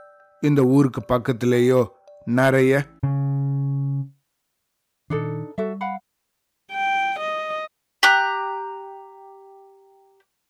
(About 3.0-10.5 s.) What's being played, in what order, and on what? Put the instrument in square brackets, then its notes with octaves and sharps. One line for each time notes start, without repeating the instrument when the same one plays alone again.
[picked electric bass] C#3
[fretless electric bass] A#2 D#3 [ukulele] D4 D#4 A4
[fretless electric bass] G3 [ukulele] F#4 A4 E5
[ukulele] F5 F#5 B5
[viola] G5
D#5
[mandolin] G4 A#5 F#6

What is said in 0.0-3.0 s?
இந்த ஊருக்கு பக்கத்திலேயோ நிறைய